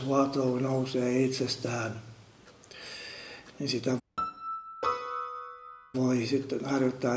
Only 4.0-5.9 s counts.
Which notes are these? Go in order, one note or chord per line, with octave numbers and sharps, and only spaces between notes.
E6
B4 C#6 D#6 E6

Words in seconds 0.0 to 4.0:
huotou nousee itsestään, niin sitä